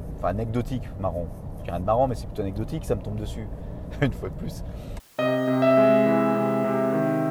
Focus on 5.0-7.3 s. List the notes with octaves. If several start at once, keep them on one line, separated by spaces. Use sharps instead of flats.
C3 D#5
C3
E5
G#3
E3
C3
C3
D#3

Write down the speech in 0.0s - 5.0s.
enfin anecdotique, marrant. Rien de marrant, mais c'est plutôt anecdotique, ça me tombe dessus une fois de plus.